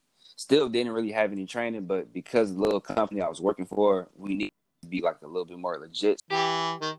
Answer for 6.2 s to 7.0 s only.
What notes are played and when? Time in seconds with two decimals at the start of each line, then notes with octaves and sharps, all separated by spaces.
6.30 E3 G4
6.81 D#3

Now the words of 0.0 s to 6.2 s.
Still didn't really have any training, but because the little company I was working for, we needed to be like a little bit more legit.